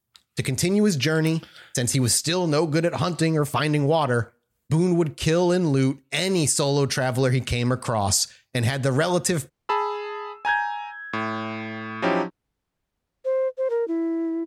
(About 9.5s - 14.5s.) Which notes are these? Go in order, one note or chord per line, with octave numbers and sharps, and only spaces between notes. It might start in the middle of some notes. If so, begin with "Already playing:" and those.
G#4 A5 B5 E6
G#5 A#5 G6 G#6
A2
F3 F#3 C#4 D#4 E4 G4
C5
C5
A#4
E4